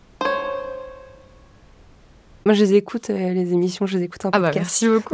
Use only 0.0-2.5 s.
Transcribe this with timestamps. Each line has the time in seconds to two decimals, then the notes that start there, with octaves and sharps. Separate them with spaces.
0.21 C5 C#5